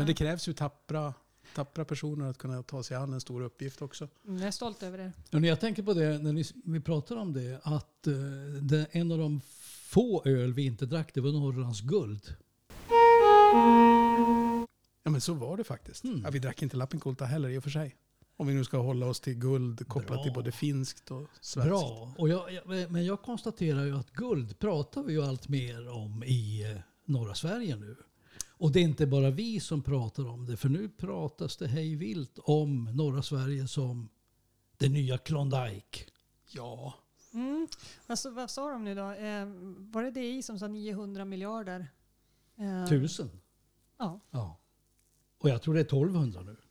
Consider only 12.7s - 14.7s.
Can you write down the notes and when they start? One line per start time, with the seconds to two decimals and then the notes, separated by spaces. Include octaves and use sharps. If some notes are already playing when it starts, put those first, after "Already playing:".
12.90 A#4
13.21 G#4
13.53 A#3
14.17 A#3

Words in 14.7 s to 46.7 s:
Ja men så var det faktiskt. Mm. Ja, vi drack inte Lappinkulta heller i och för sig. Om vi nu ska hålla oss till guld kopplat Bra. till både finskt och svenskt. Bra. Och jag, jag, men jag konstaterar ju att guld pratar vi ju allt mer om i eh, norra Sverige nu. Och det är inte bara vi som pratar om det, för nu pratas det hej vilt om norra Sverige som det nya Klondike. Ja. Mm. Alltså, vad sa de nu då? Eh, var det DI som sa 900 miljarder? Eh, Tusen. Ja, Ja. Och jag tror det är 1200 nu.